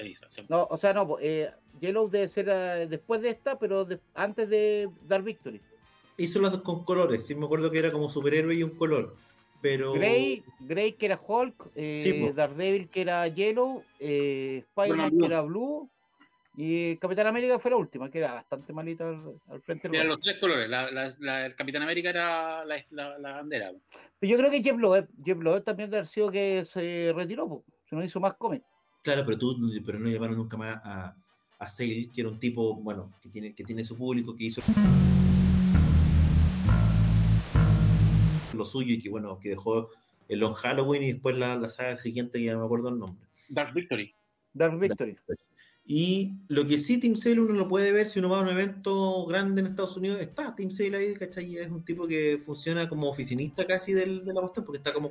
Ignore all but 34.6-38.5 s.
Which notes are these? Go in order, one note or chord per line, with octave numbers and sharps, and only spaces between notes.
A3
G#3
E1 D#2 C#3 F#3
E1 D#2 C#3
A1 G#2
A1 G#2 D#3